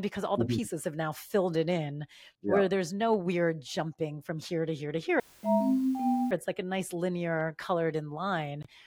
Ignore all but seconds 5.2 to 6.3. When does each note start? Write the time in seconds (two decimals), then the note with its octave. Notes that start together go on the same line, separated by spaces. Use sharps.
5.43 G#3 E5 A#5
5.60 C4
5.95 B3 G5